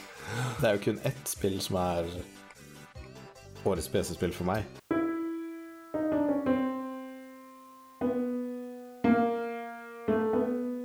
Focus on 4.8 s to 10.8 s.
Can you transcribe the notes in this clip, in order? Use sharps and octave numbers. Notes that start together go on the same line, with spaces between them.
E4
D#4
D4
C#4
C4
B3
A#3
A3
B3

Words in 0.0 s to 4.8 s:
Det er jo kun ett spill som er årets PC-spill for meg.